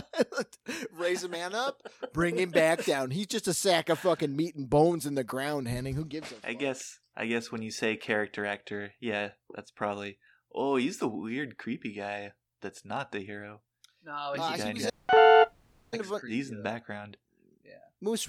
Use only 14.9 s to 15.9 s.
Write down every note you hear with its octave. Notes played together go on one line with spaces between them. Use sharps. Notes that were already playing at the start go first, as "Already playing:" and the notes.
A4 F5 F#5